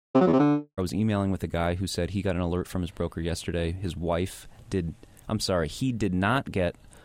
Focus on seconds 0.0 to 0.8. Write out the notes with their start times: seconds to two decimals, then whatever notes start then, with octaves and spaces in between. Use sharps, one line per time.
0.15 C3
0.21 F#3
0.27 E2
0.33 C3
0.39 D3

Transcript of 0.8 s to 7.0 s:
I was emailing with a guy who said he got an alert from his broker yesterday. His wife did. I'm sorry, he did not get